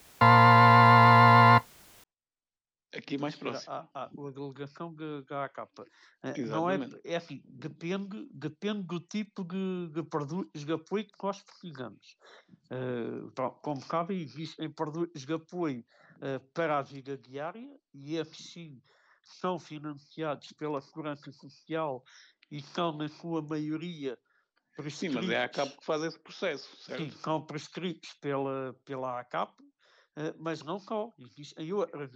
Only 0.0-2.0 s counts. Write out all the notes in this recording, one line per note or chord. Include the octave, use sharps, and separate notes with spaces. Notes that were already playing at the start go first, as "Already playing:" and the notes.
A#2 C5 F5 A5 B5 C6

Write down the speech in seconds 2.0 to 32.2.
aqui mais próximo. A, a, a delegação de, de AK. Eh, não é, é assim, depende, depende do tipo de, de produtos de apoio que nós precisamos. Uh, como sabem, existem produtos de apoio uh, para a vida diária e esses sim são financiados pela Segurança Social e são, na sua maioria, Sim, mas é a ACAP que faz esse processo, certo? Sim, são prescritos pela, pela ACAP, eh, mas não só. Existem outras